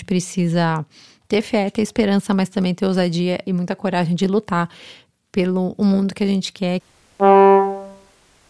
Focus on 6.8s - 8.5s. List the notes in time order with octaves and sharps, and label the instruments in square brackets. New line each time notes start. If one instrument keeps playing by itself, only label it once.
[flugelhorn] G3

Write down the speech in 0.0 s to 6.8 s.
precisa ter fé, ter esperança, mas também ter ousadia e muita coragem de lutar pelo o mundo que a gente quer